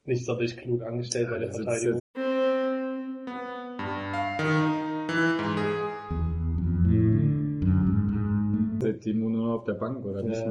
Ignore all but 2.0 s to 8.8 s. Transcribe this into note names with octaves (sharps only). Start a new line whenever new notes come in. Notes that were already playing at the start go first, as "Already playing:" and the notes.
C4
B3
G2
F5
D#3
D#4
E3
G#2
G#4
E2
F2
A2
D3
F#2
G#2
G#2
A3